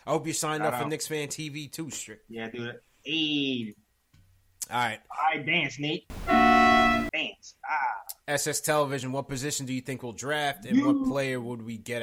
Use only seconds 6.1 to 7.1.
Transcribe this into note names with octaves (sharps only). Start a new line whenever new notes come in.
A#3 D4 F4 F#4 E5 A#6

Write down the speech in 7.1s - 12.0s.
Dance. Ah. SS Television, what position do you think we'll draft, and what player would we get